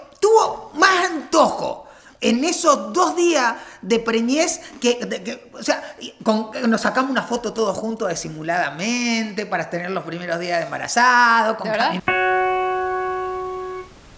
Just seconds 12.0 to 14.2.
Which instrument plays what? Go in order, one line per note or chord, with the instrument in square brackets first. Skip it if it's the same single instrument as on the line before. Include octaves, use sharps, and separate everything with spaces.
[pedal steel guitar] F#4 C#5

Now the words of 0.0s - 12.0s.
tuvo más antojo en esos dos días de preñez que, de- que- o sea, con- nos sacamos una foto todos juntos disimuladamente para tener los primeros días de embarazado, con.